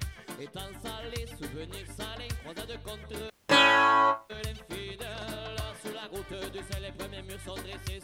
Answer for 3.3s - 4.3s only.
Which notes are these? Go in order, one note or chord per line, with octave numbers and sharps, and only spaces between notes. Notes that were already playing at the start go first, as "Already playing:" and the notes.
A2 C#4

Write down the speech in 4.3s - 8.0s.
l'infidèle. Sur la route du sel, les premiers murs sont dressés.